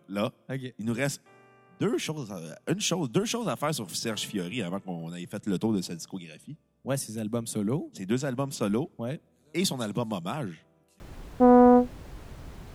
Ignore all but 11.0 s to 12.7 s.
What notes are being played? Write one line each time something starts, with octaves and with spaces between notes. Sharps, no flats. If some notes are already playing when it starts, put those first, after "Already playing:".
B3